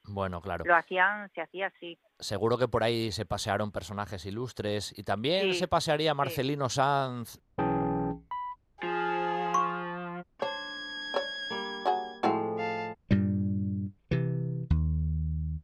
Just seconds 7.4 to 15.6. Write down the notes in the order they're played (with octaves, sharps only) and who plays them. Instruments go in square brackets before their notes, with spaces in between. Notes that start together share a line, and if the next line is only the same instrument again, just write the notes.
[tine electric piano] B1 E3 C#4 G#4 G5 A5
B5
[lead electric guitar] F3 [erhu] G#4
[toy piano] C6 C#6
[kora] D4 C5 [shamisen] C#5 [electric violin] G#6
[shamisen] D4 C#5
[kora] G3 A#3
[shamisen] F#3 F#4 G#4
[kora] A2 F3 G#3 [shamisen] C4 E4 F#4
[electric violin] F5 A5
[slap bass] G2 A#2 G3
C3 E3
D#2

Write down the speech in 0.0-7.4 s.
Bueno, claro. Lo hacían, se hacía así. Seguro que por ahí se pasearon personajes ilustres y también Sí, se pasearía Marcelino Sanz